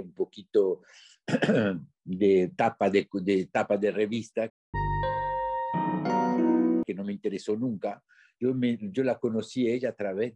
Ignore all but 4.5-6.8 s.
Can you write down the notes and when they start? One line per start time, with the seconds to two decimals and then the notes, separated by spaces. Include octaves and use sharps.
4.74 G1 A#5
5.03 C5
5.74 F#2 D#3 F3
6.05 F#3 G3 B3 F5 A#5
6.38 D#4 E4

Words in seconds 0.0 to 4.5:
un poquito de tapa de, de tapa de revista